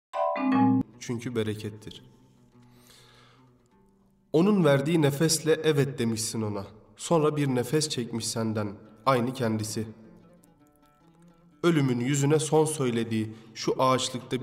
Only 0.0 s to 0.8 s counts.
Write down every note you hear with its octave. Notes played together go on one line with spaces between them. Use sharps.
D5 E5 F#5 G5 B5 C6
G#3 C4 D4
A#2 F3 G3 C4 C#4 G#5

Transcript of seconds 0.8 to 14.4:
çünkü berekettir. Onun verdiği nefesle evet demişsin ona. Sonra bir nefes çekmiş senden, aynı kendisi. Ölümün yüzüne son söylediği şu ağaçlıkta